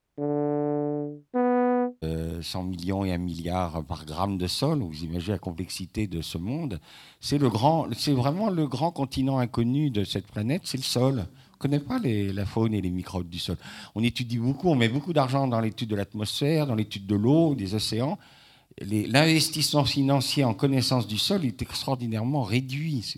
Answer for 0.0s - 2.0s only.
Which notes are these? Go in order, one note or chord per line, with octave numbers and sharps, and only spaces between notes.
D3
B3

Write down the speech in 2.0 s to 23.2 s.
100 euh, millions et 1 milliard par gramme de sol. Vous imaginez la complexité de ce monde. C'est vraiment le grand continent inconnu de cette planète, c'est le sol ne connaît pas la faune et les microbes du sol. On étudie beaucoup, on met beaucoup d'argent dans l'étude de l'atmosphère, dans l'étude de l'eau, des océans. L'investissement financier en connaissance du sol est extraordinairement réduit.